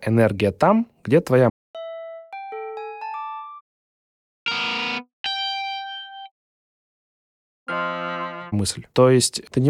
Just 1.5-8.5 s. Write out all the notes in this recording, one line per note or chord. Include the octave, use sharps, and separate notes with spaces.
E5
G5
A4
G#5
A5
D6
B3 A#4
G5
F3 C4 D#5 F6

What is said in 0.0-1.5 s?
энергия там, где твоя